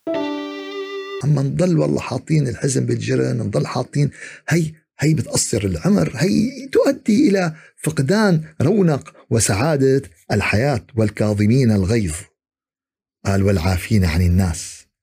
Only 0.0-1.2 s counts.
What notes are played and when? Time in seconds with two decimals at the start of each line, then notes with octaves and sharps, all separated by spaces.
0.07 E4
0.14 D4 G4